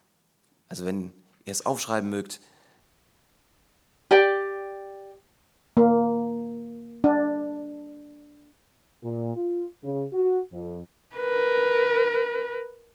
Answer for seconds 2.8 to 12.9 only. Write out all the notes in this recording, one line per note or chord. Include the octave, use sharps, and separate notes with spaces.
G4 D5 G5
A#3
D4
A#2
F4
C#3
F#4
F2
A#4 B4